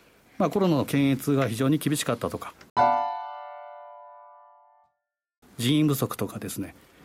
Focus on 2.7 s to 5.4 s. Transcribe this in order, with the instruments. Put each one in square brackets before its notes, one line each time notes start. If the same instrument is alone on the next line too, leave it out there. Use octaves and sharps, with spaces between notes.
[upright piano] D5 F5 F#5 A5 B5